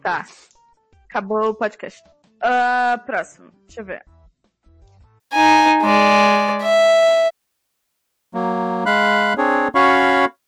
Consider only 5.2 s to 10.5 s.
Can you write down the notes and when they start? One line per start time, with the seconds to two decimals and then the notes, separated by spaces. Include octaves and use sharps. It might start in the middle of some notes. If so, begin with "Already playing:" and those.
5.33 D#4 G#5
5.82 G#3 D5
6.63 E5
8.34 F#3 A#3
8.86 G#3 F5 B5 F#6
9.38 C4 D4 G#4 C#5
9.75 C#4 F#4 C#5 F5 B5 C#6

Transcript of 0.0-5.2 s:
Tá. Acabou o podcast. Ah, próximo. Deixa eu ver.